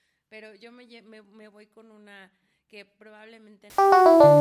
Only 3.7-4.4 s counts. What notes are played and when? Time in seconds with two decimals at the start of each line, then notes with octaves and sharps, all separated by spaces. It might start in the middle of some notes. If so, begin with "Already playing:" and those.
3.78 G4
3.92 F#4
4.06 E4
4.20 D3 D4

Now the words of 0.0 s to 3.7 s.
pero yo me, me, voy con una que probablemente